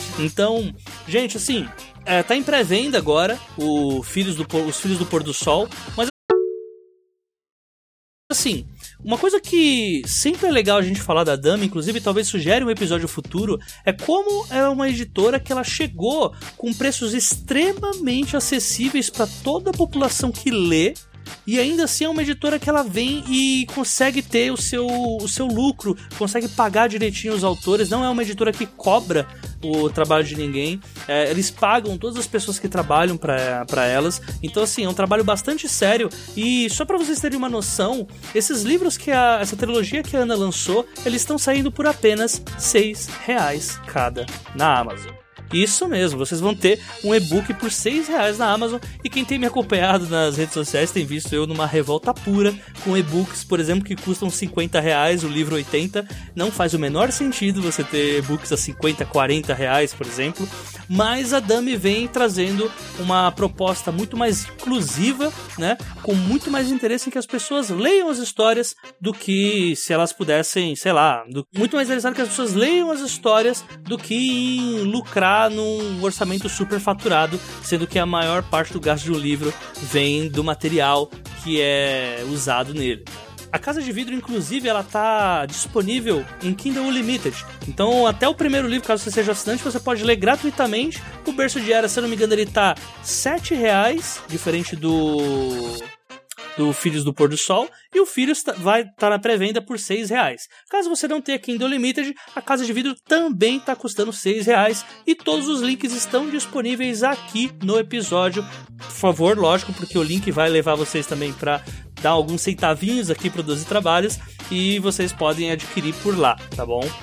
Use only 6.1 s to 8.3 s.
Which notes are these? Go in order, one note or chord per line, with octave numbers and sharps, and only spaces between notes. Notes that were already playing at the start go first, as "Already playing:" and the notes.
F#4 A4